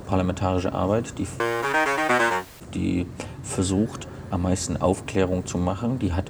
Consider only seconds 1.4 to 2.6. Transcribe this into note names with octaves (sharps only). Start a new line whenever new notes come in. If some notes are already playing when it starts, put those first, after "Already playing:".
Already playing: A#2
C#3
D#3
C#3
D#3
B2
A#2
F#2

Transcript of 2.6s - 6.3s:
die versucht, am meisten Aufklärung zu machen. Die hat